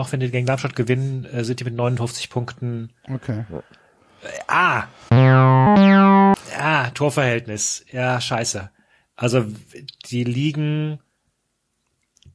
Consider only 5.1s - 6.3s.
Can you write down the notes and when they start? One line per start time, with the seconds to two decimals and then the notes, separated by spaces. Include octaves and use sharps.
5.11 A#2
5.17 C3
5.66 G#3
5.76 G3